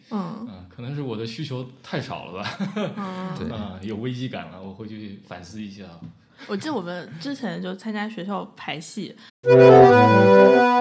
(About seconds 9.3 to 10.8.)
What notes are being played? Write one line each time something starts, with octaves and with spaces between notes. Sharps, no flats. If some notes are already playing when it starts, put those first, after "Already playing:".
C3 B4
B4
B3 A4
G4
A2 B4
G3
C3
B3